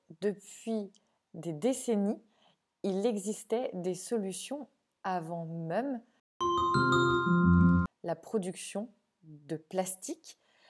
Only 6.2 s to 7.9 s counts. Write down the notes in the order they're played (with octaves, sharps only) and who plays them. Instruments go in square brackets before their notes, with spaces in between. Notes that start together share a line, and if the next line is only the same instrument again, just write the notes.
[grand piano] F4 [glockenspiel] C6
[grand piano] F4 [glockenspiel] D#6
[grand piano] C3 [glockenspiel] F6
[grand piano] F4 [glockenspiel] D#6
[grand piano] F4
F3
F2
F2